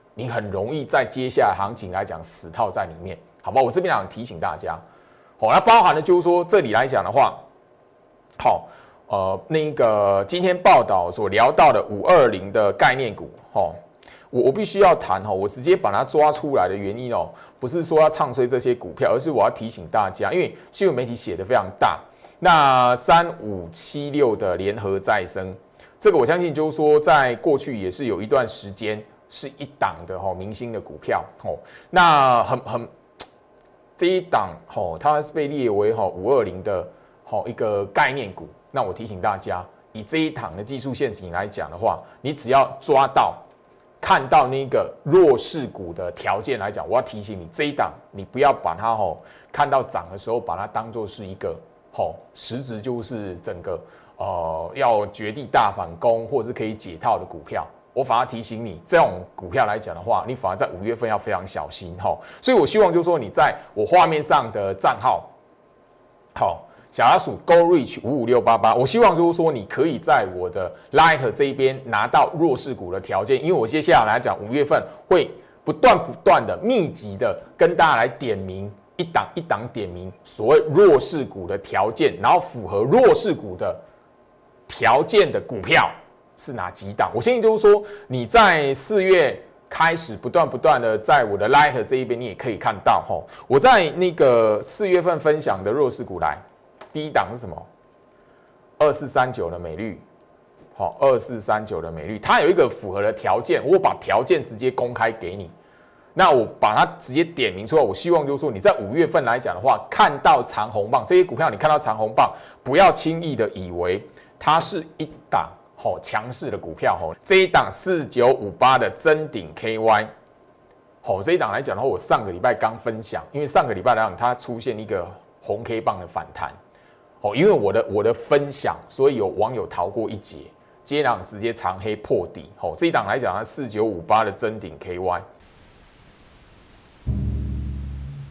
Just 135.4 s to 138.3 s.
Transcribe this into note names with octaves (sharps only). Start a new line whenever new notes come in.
C#2 A2 C#3 G3